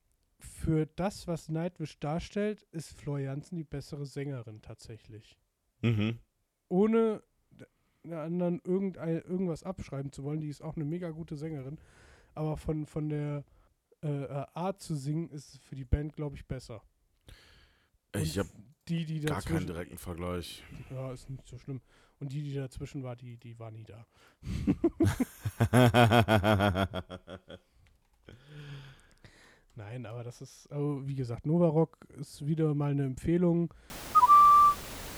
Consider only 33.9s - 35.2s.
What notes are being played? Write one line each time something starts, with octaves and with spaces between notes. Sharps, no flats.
D#6
B5
D6